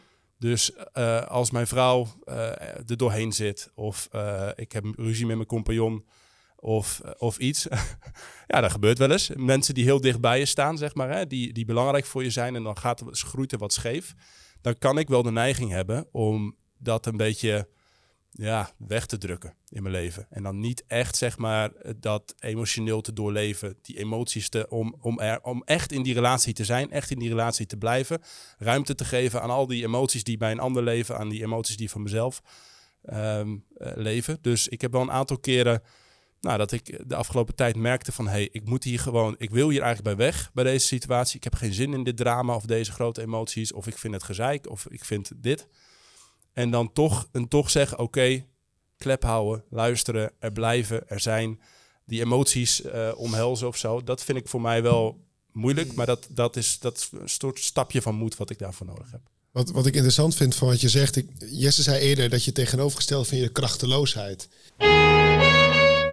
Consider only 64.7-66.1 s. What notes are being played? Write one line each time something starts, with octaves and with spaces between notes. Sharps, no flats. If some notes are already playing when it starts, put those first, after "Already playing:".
D#2 D#3 B3 G#4
C#5
C#5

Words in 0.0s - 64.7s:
Dus als mijn vrouw eh, er doorheen zit. Of ik heb ruzie met mijn compagnon. Of, of iets. ja, dat gebeurt wel eens. Mensen die heel dicht bij je staan, zeg maar. Hè, die, die belangrijk voor je zijn. En dan gaat groeit er wat scheef. Dan kan ik wel de neiging hebben om dat een beetje ja, weg te drukken in mijn leven. En dan niet echt, zeg maar, dat emotioneel te doorleven, die emoties te, om, om, er, om echt in die relatie te zijn, echt in die relatie te blijven. Ruimte te geven aan al die emoties die bij een ander leven, aan die emoties die van mezelf ehm, eh, leven. Dus ik heb wel een aantal keren, nou, dat ik de afgelopen tijd merkte van, hé, hey, ik moet hier gewoon, ik wil hier eigenlijk bij weg, bij deze situatie. Ik heb geen zin in dit drama of deze grote emoties, of ik vind het gezeik, of ik vind dit. En dan toch, en toch zeggen, oké, klep houden, luisteren, er blijven, er zijn. Die emoties eh, omhelzen of zo. Dat vind ik voor mij wel moeilijk. Maar dat, dat, is, dat is een soort stapje van moed wat ik daarvoor nodig heb. Wat, wat ik interessant vind van wat je zegt. Ik, Jesse zei eerder dat je tegenovergesteld vindt je krachteloosheid.